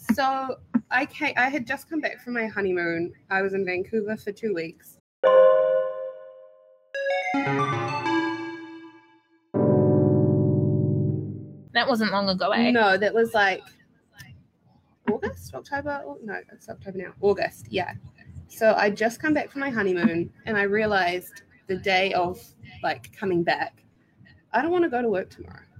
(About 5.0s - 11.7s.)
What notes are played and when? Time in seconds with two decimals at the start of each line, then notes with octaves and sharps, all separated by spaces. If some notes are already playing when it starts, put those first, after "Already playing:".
5.24 C5 D#5 C6
6.94 C#5
7.10 F#5
7.22 C7
7.34 C#4
7.46 C#3
7.59 D6
7.72 A#2
7.88 A5
8.06 E4
9.54 G#2 B2 D3 G3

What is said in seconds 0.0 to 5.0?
So I came, I had just come back from my honeymoon. I was in Vancouver for two weeks.